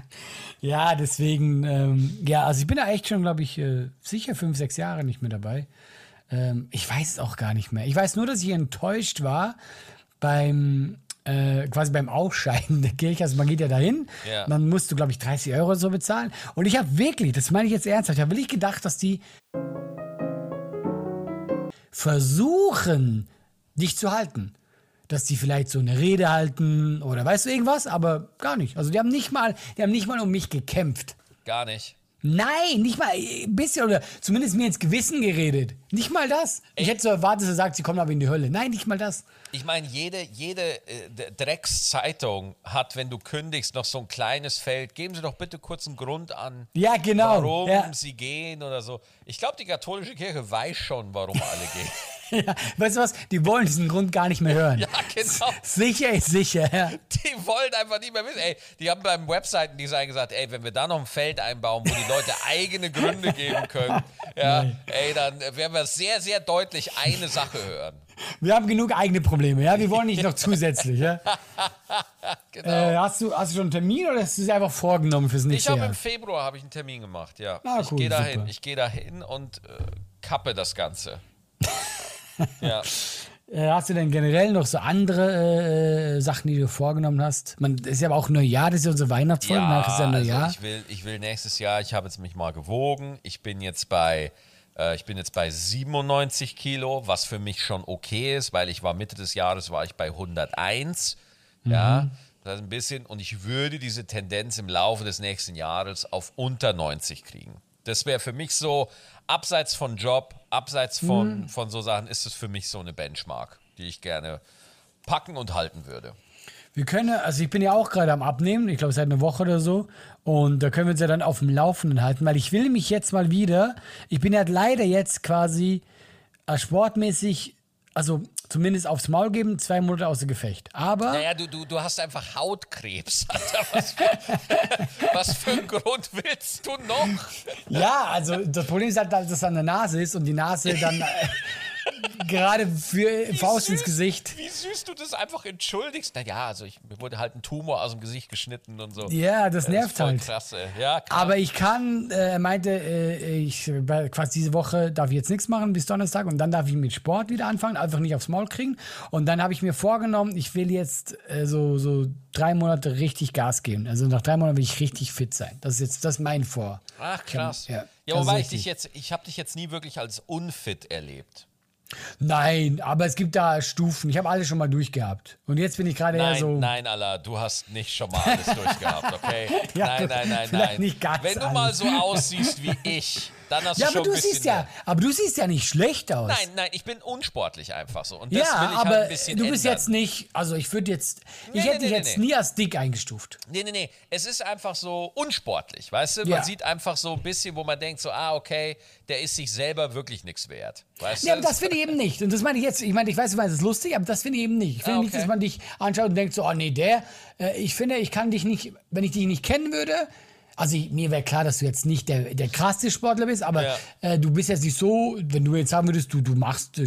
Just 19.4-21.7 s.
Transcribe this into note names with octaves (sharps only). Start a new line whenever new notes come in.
C#3 E3 C4 C5
C#5
D#5
C#3 E3 C4 D#5
C#5
G#4
F#2 D#3 F#3 C#4 A4
F#4
E4
D#3 F#3 C#4 C5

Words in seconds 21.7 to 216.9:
versuchen, dich zu halten. Dass die vielleicht so eine Rede halten oder weißt du irgendwas, aber gar nicht. Also die haben nicht mal, die haben nicht mal um mich gekämpft. Gar nicht. Nein, nicht mal ein bisschen oder zumindest mir ins Gewissen geredet. Nicht mal das. Ich hätte so erwartet, dass er sagt, sie kommen aber in die Hölle. Nein, nicht mal das. Ich meine, jede, jede äh, Dreckszeitung hat, wenn du kündigst, noch so ein kleines Feld. Geben Sie doch bitte kurz einen Grund an, Ja, genau. warum Ja. Sie gehen oder so. Ich glaube, die katholische Kirche weiß schon, warum alle gehen. Ja, weißt du was? Die wollen diesen Grund gar nicht mehr hören. Ja, genau. Sicher ist sicher. Ja. Die wollen einfach nicht mehr wissen. Ey, die haben beim Webseitendesign gesagt, ey, wenn wir da noch ein Feld einbauen, wo die Leute eigene Gründe geben können, ja, ey, dann werden wir sehr, sehr deutlich eine Sache hören. Wir haben genug eigene Probleme, ja. Wir wollen nicht noch zusätzlich, ja. Genau. Äh, hast, du, hast du schon einen Termin oder hast du es einfach vorgenommen fürs ich nächste habe Jahr? im Februar habe ich einen Termin gemacht, ja. Ah, ich cool, gehe da super. hin, ich gehe da hin und äh, kappe das Ganze. Ja. Äh, hast du denn generell noch so andere äh, Sachen, die du vorgenommen hast? Man, ist ja aber auch Neujahr, das ist ja unsere Weihnachtsfolge, danach ist ja Neujahr. Also ich will, ich will nächstes Jahr, ich habe jetzt mich mal gewogen. Ich bin jetzt bei, äh, ich bin jetzt bei 97 Kilo, was für mich schon okay ist, weil ich war Mitte des Jahres war ich bei 101. Mhm. Ja, das ist ein bisschen und ich würde diese Tendenz im Laufe des nächsten Jahres auf unter 90 kriegen. Das wäre für mich so, abseits von Job, abseits von, Mhm. von so Sachen, ist es für mich so eine Benchmark, die ich gerne packen und halten würde. Wir können, also ich bin ja auch gerade am Abnehmen, ich glaube seit einer Woche oder so. Und da können wir uns ja dann auf dem Laufenden halten, weil ich will mich jetzt mal wieder, ich bin ja leider jetzt quasi äh, sportmäßig, also zumindest aufs Maul geben, zwei Monate außer Gefecht. Aber Naja, du, du, du hast einfach Hautkrebs. Alter. Was für, was für einen Grund willst du noch? ja, also das Problem ist halt, dass es an der Nase ist und die Nase dann gerade für Faust ins süß- Gesicht. Wie süß du das einfach entschuldigst. Naja, also ich, mir wurde halt ein Tumor aus dem Gesicht geschnitten und so. Ja, das Das nervt ist voll halt. krass. Ja, klar. Aber ich kann, äh, er meinte, äh, ich quasi diese Woche darf ich jetzt nichts machen bis Donnerstag und dann darf ich mit Sport wieder anfangen, einfach nicht aufs Maul kriegen. Und dann habe ich mir vorgenommen, ich will jetzt äh, so, so drei Monate richtig Gas geben. Also nach drei Monaten will ich richtig fit sein. Das ist jetzt das ist mein Vor. Ach, krass. Ja, Ja, das wobei ist ich dich jetzt, ich habe dich jetzt nie wirklich als unfit erlebt. Nein, aber es gibt da Stufen. Ich habe alle schon mal durchgehabt. Und jetzt bin ich gerade eher so. nein, Allah, du hast nicht schon mal alles durchgehabt, okay? Ja, nein, nein, nein, nein. nicht ganz Wenn du mal alles. so aussiehst wie ich, dann hast Ja, du schon aber du ein siehst ja, mehr. aber du siehst ja nicht schlecht aus. Nein, nein, ich bin unsportlich einfach so. Und das ja, will ich aber halt ein bisschen du bist ändern. jetzt nicht, also ich würde jetzt, Nee, ich nee, hätte dich nee, jetzt nee. nie als dick eingestuft. Nee, nee, nee. Es ist einfach so unsportlich, weißt du? Man Ja. sieht einfach so ein bisschen, wo man denkt, so, ah, okay, der ist sich selber wirklich nichts wert. Weißt Ja, du? aber das finde ich eben nicht. Und das meine ich jetzt, ich meine, ich weiß, du meinst es ist lustig, aber das finde ich eben nicht. Ich finde Ah, nicht, okay. dass man dich anschaut und denkt so, oh nee, der, äh, ich finde, ich kann dich nicht, wenn ich dich nicht kennen würde, also ich, mir wäre klar, dass du jetzt nicht der, der krasseste Sportler bist, aber Ja. äh, du bist jetzt nicht so, wenn du jetzt sagen würdest, du, du machst äh,